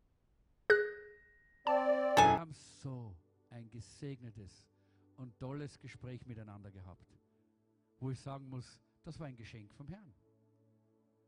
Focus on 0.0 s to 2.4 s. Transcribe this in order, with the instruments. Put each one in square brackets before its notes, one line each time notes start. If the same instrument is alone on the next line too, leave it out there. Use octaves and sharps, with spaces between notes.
[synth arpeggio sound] G#4 F#6 [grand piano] A#6
[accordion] C4 D5 [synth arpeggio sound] A5
[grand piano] E1 F#2 E3 [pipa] A4 G#5